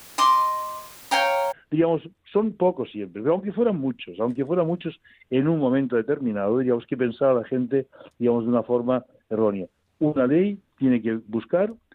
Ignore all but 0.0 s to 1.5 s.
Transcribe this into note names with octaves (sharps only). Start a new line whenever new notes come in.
D#5 C6 D6
C#5 F5 G5 A#5